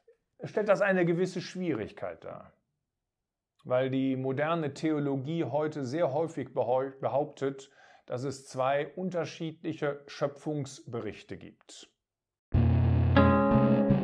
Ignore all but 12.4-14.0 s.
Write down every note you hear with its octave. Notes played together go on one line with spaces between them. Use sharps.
F2 B2 A#3
G#3 C#4
C3 A3
C#3 G3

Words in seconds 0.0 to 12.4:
stellt das eine gewisse Schwierigkeit dar, weil die moderne Theologie heute sehr häufig behauptet, dass es zwei unterschiedliche Schöpfungsberichte gibt.